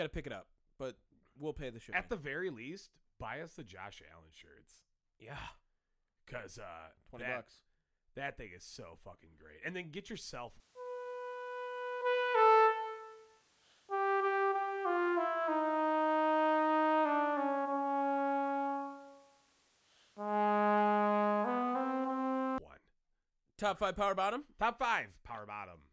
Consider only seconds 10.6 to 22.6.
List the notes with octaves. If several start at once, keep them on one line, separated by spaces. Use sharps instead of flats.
B4
B4
A4
G4
G4
G4
F4
E4
D#4
D4
C#4
C#4
G#3
B3
C4
C4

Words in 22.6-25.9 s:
one. Top five power bottom. Top five power bottom.